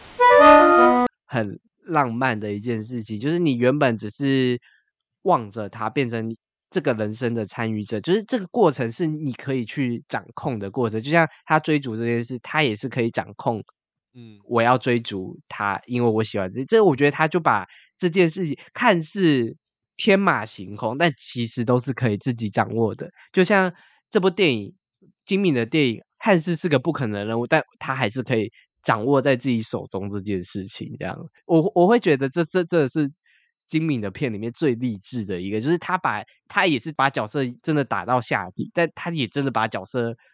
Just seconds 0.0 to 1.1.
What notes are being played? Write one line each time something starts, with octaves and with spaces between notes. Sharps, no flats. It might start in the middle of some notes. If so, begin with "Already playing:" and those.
B4
D5
D4 D#5
F4
B3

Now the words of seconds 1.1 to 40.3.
很浪漫的一件事情，就是你原本只是。望着他变成这个人生的参与者，就是这个过程是你可以去掌控的过程。就像他追逐这件事，他也是可以掌控。嗯，我要追逐他，因为我喜欢这。这我觉得他就把这件事情看似天马行空，但其实都是可以自己掌握的。就像这部电影，精明的电影，看似是个不可能的任务，但他还是可以掌握在自己手中这件事情。这样，我我会觉得这这这是。精明的片里面最励志的一个，就是他把他也是把角色真的打到下底，但他也真的把角色